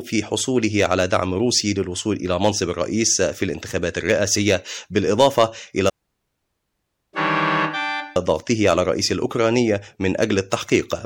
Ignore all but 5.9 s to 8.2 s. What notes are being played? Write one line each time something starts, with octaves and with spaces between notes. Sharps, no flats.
D#3 E3 G3 D4 C#5
D4 G5 D6